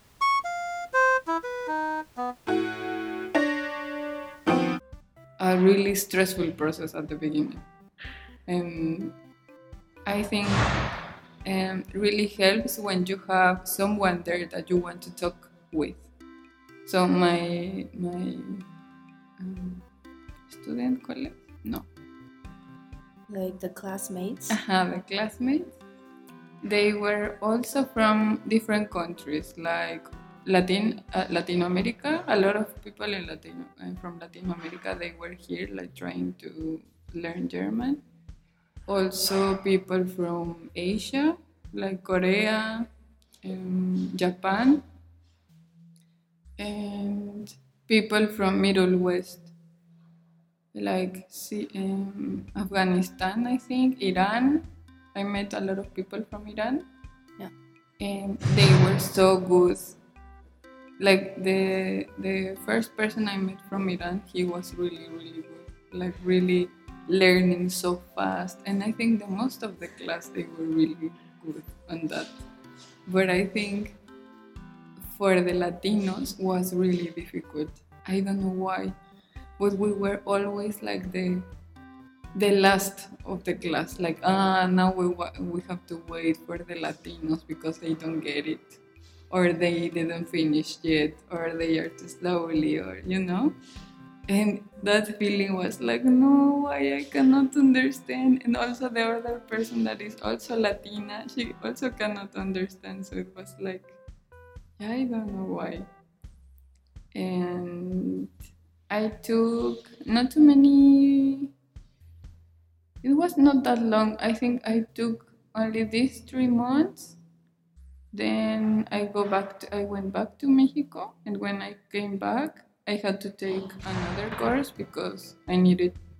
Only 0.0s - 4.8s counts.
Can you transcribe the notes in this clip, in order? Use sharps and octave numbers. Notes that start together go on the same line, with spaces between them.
C#6
F5
C5
E4
B4
D#4
B3
A2 F#4
D4 C#5 A#6
D#3 F3 B3 C4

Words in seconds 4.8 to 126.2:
a really stressful process at the beginning. And I think um, really helps when you have someone there that you want to talk with. So my my um, student colleague, no, Like the classmates. uh, the classmates, they were also from different countries, like Latin uh, Latin America. A lot of people in Latin uh, from Latin America they were here, like trying to learn German. Also, people from Asia, like Korea, um, Japan, and people from Middle West, like um, Afghanistan, I think, Iran. I met a lot of people from Iran. Yeah. And they were so good. Like the the first person I met from Iran, he was really really good. Like really learning so fast. And I think the most of the class they were really good on that. But I think for the Latinos was really difficult. I don't know why, but we were always like the the last of the class. Like ah, now we we have to wait for the Latinos because they don't get it, or they didn't finish yet, or they are too slowly, or you know. And that feeling was like, no, why I cannot understand. And also the other person that is also Latina, she also cannot understand. So it was like, yeah, I don't know why. And I took not too many. It was not that long. I think I took only these three months. Then I go back. To, I went back to Mexico, and when I came back, I had to take another course because I needed